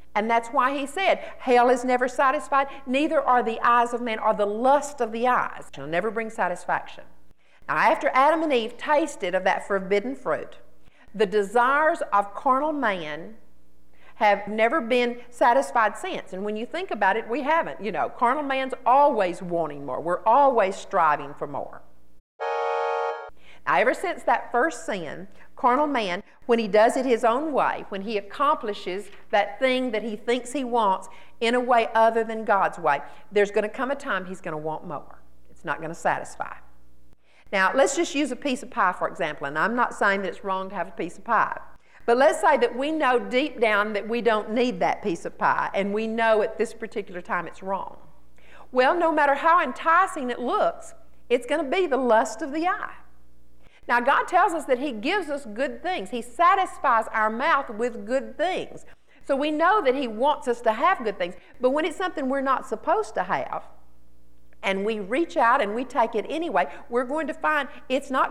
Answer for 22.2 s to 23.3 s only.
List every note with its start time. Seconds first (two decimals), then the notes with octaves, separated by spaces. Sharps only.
22.40 A4 A#4 C#5 D#5 F#5 G#5